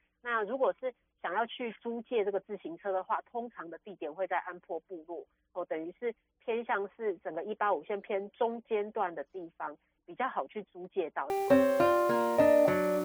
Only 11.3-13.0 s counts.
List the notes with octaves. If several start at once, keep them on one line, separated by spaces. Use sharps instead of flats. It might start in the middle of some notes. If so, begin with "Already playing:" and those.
Already playing: G4
C4 C#5
F4 D5
A#3
D4 D#5
F#3 D5